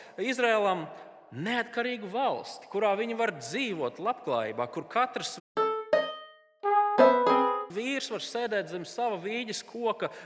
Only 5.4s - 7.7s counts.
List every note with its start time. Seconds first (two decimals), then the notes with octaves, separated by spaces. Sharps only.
5.57 A4
5.93 D#5
6.64 G#4
6.98 B3 B4 C5 E5
7.27 C4 G#4